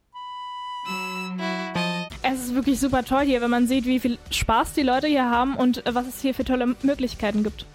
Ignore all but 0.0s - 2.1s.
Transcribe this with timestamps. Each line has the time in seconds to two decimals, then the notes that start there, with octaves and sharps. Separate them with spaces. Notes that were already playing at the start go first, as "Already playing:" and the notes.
0.15 B5
0.86 F#3 E6
1.39 E4 F#4
1.75 F3 D#5 A5